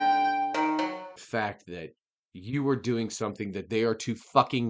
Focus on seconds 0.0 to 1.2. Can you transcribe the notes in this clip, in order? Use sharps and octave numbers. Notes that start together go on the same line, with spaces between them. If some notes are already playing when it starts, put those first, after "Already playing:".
Already playing: D3 G5
D#3
F#3